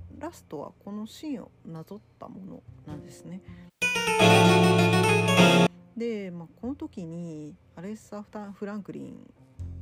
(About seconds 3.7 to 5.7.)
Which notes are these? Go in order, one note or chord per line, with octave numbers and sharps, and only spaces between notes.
B4
A#4
A4
A2 F3 A3 D4 F4 G#4
F#4
G4
F4
F#4
F#4
F4
F#4
A4
G#4
C#5
E2 C#3 F3 A#3 C#4 C5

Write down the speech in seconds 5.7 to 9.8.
で、まあ、この時にアレッサ・フランクリン